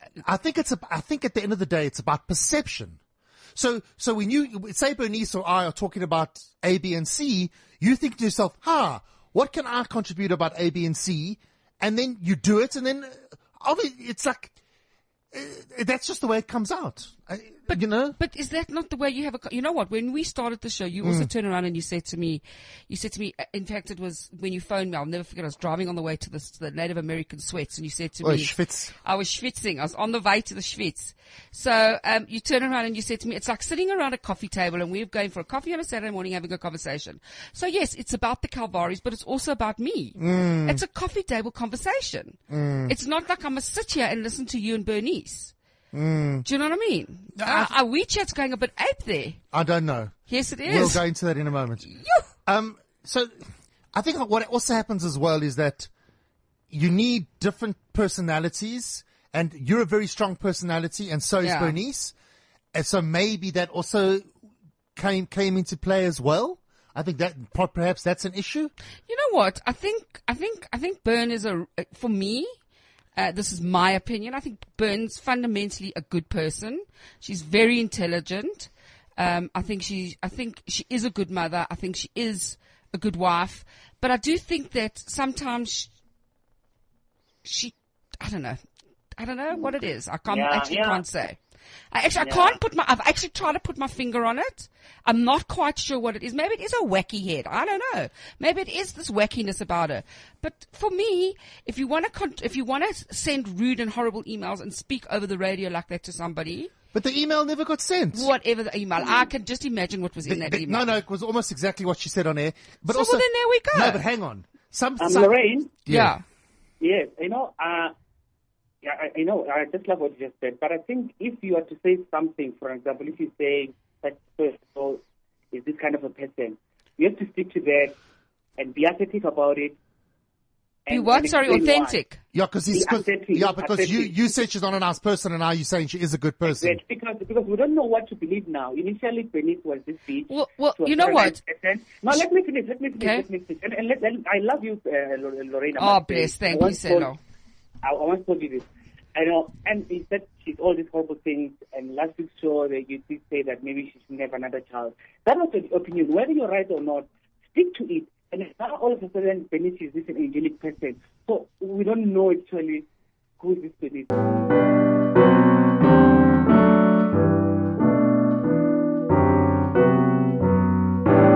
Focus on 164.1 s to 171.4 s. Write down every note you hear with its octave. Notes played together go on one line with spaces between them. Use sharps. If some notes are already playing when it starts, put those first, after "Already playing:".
Already playing: A2 G3 B3
B2 G3 D4 G4 B4
B2 F#3 C4 F#4 B4
E2 D3 G3 C4
F#3 A3 D4 A4
G2 E3 G3
B2 A3 D4 A4
E3 B3 D4
F#2 D3 F#3 C4 G4
C3 F#3 B3 F#4 B4
F#2 F#3 B3
A2 E3 G3 B3 D4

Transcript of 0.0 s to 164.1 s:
I think it's. A, I think at the end of the day, it's about perception. So, so when you say Bernice or I are talking about A, B, and C, you think to yourself, "Ha, what can I contribute about A, B, and C?" And then you do it, and then uh, it's like uh, that's just the way it comes out. I- you know. But is that not the way you have a? You know what? When we started the show, you Mm. also turned around and you said to me, you said to me. uh, In fact, it was when you phoned me. I'll never forget. I was driving on the way to the, to the Native American sweats, and you said to Oh, me, schwitz. I was schwitzing. I was on the way to the schwitz. So um, you turn around and you said to me, it's like sitting around a coffee table and we're going for a coffee on a Saturday morning having a conversation. So yes, it's about the Calvaries, but it's also about me. Mm. It's a coffee table conversation. It's not like I'm to sit here and listen to you and Bernice. Mm. Do you know what I mean? Our, our WeChat's going a bit ape there. I don't know. Yes, it is. We'll go into that in a moment. Um, so I think what also happens as well is that you need different personalities and you're a very strong personality and so is Yeah. Bernice. And so maybe that also came, came into play as well. I think that perhaps that's an issue. You know what? I think, I think, I think Byrne is a, for me, uh, this is my opinion. I think Burns fundamentally a good person. She's very intelligent. Um, I think she, I think she is a good mother. I think she is a good wife. But I do think that sometimes she, she I don't know. I don't know what it is. I can't, Yeah, actually yeah. can't say. I actually, I can't put my, I've actually tried to put my finger on it. I'm not quite sure what it is. Maybe it is a wacky head. I don't know. Maybe it is this wackiness about her. But for me, if you want to, con- if you want to send rude and horrible emails and speak over the radio like that to somebody, But the email never got sent. whatever the email, I can just imagine what was in that the- email. no, no, it was almost exactly what she said on air. But So, also, well, then there we go. No, but hang on. Some, Um, some Lorraine, Yeah. yes, you know, uh, yeah, I, I know, I just love what you just said, but I think if you are to say something, for example, if you say that person is this kind of a person, you have to stick to that and be assertive about it. Be what? Sorry, explain why. authentic. yeah, because he's, Be 'cause- assertive, yeah, because you, you said she's not a nice person and now you're saying she is a good person. That because because we don't know what to believe now. Initially, Bernice was this bitch. Well- well, you know what? nice person. No, let me finish. Let me finish. Okay. Let me finish. And, and let, and I love you, uh, Lor- Lorraine. I Oh, must say. bless. Thank I you, Selo. I, I told you this. I know, and he said she's all these horrible things. And last week's show, that you did say that maybe she should have another child. That was the opinion. Whether you're right or not, stick to it. And now all of a sudden, Bernice is this an angelic person. So we don't know actually who is this Bernice?